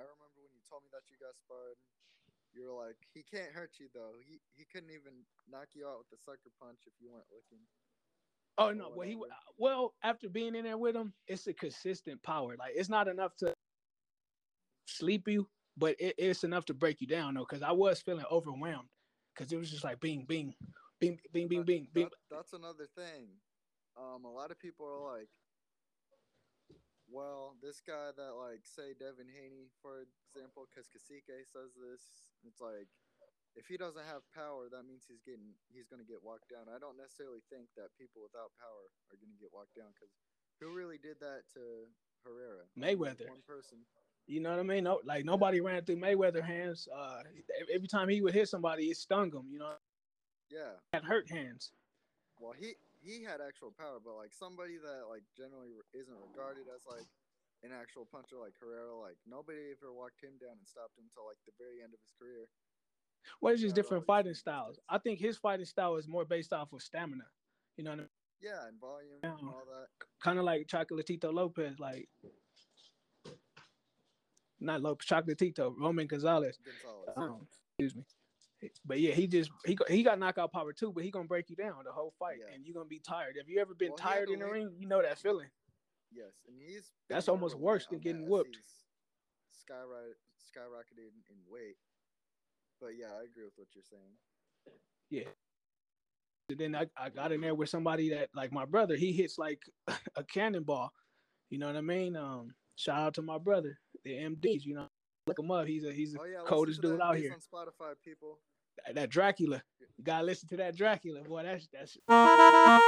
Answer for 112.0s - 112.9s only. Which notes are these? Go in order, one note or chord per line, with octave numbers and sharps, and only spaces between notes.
A#3 A#4
E4
E4
E4
A#3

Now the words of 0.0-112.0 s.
I remember when you told me that you got sparred. You were like, he can't hurt you though. He he couldn't even knock you out with the sucker punch if you weren't looking. Oh no, well he well after being in there with him, it's a consistent power. Like it's not enough to sleep you, but it, it's enough to break you down though. Because I was feeling overwhelmed because it was just like bing, bing, bing, bing, bing, bing, bing. that- that's another thing. Um, a lot of people are like, well, this guy that like say Devin Haney, for example, because Kasike says this, it's like if he doesn't have power, that means he's getting he's gonna get walked down. I don't necessarily think that people without power are gonna get walked down because who really did that to Herrera? Mayweather. One person. You know what I mean? No, like nobody ran through Mayweather hands. Uh, every time he would hit somebody, it stung him. You know, Yeah. had hurt hands. Well, he he had actual power, but like somebody that like generally isn't regarded as like an actual puncher like Herrera, like nobody ever walked him down and stopped him until like the very end of his career. What is just Yeah, different fighting styles? I think his fighting style is more based off of stamina. You know what I mean? Yeah, and volume Yeah. and all that. kind of like Chocolatito Lopez, like not Lopez, Chocolatito, Roman Gonzalez. Gonzalez. Um, excuse me. But yeah, he just he got- he got knockout power too, but he gonna break you down the whole fight, Yeah. and you're gonna be tired. Have you ever been Well, tired in the ring? You know that feeling. Yes, and he's That's almost worse than getting that whooped. he's Skyrocket, skyrocketed in weight. But yeah, I agree with what you're saying. Yeah. And then I, I got in there with somebody that like my brother. He hits like a cannonball. You know what I mean? Um, shout out to my brother, the MDs. You know, look him up. He's a he's the Oh yeah, coldest dude out here. on Spotify, people. That Dracula. You gotta listen to that Dracula, boy. That's that's.